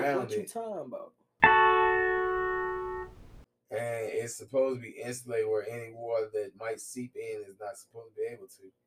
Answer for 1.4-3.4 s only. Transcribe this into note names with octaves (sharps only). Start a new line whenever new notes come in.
F#4 A4 A5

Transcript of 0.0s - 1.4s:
around What you it, talking about?